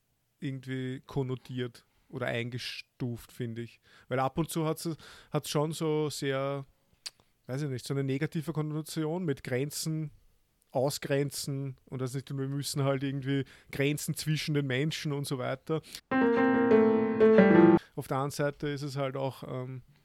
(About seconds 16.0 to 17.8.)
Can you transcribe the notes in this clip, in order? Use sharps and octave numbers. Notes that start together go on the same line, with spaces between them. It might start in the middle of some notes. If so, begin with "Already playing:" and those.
C4
A#3
C4
A#3
A3
A3
G3
E3
F3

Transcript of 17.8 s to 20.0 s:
Auf der anderen Seite ist es halt auch ähm,